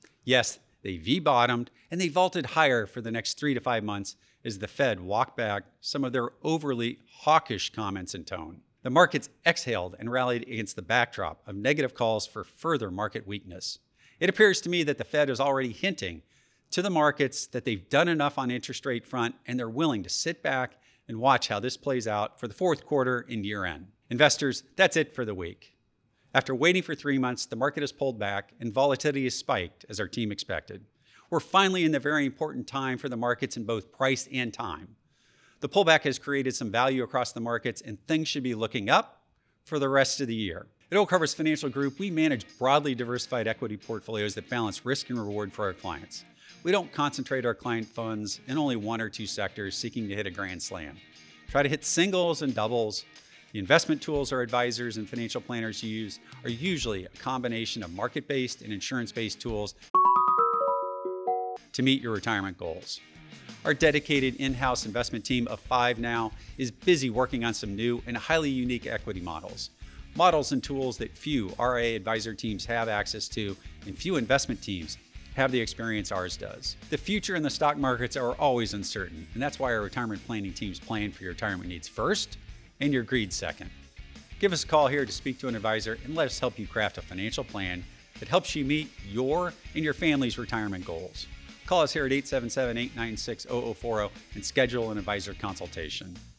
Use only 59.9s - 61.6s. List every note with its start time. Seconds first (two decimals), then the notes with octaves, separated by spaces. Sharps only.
59.94 F#4 C#6
60.05 B5
60.16 F#4 D#6
60.28 D#6
60.38 A#4 E6
60.53 D#6
60.61 C#5
60.68 B5
60.82 F#4
61.05 F#4
61.26 A#4 F#5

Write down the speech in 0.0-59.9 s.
Yes, they V bottomed and they vaulted higher for the next three to five months as the Fed walked back some of their overly hawkish comments and tone. The markets exhaled and rallied against the backdrop of negative calls for further market weakness. It appears to me that the Fed is already hinting to the markets that they've done enough on interest rate front and they're willing to sit back and watch how this plays out for the fourth quarter and year end. Investors, that's it for the week. After waiting for three months, the market has pulled back and volatility has spiked as our team expected. We're finally in the very important time for the markets in both price and time. The pullback has created some value across the markets and things should be looking up for the rest of the year. At Oak Harvest Financial Group, we manage broadly diversified equity portfolios that balance risk and reward for our clients. We don't concentrate our client funds in only one or two sectors seeking to hit a grand slam. Try to hit singles and doubles. The investment tools our advisors and financial planners use are usually a combination of market based and insurance based tools